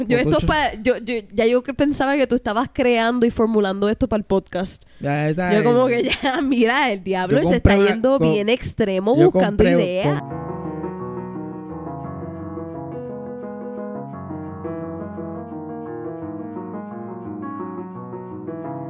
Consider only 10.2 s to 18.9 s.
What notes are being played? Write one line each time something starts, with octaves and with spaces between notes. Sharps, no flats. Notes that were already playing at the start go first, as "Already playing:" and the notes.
Already playing: A#2 C#3
E2
F#3
D#3
F#3
B2
F#3
D#3
D#3
E2
C#3
F#2
E3
G#2
E3
C#3
B3
G#3
B3
G#3
B3
G#3
C#3
F#2
D#3
G#2
E3
F#2
G#3
E3
A#3
D#3
A#3
A#2
E3
G#2
A#3
F#3
G#3
A#2
F#3
G#2
C#4
F#3
F#3
B2
F#3
G#2
E3
C#3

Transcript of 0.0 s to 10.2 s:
Yo, esto es Photoshop. pa- yo, yo, ya yo pensaba que tú estabas creando y formulando esto para el podcast. Ya está, Yo como que ya, mira, el diablo Yo se está yendo bien extremo yo buscando compré, ideas.